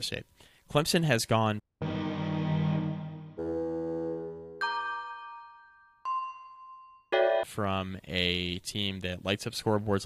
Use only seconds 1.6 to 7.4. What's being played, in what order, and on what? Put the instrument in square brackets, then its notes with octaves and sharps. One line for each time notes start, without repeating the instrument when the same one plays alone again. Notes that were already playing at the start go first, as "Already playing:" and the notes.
[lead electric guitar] G2 B3 [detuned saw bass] D#3
[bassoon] E2
[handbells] A#5 D6 G6
C6
F#4 A4 C#5 D5 E5 G5